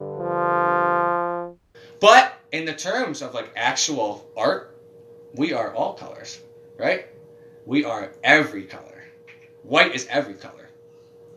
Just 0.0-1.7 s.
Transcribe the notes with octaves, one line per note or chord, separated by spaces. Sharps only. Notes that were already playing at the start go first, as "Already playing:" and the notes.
Already playing: G2 D3
F3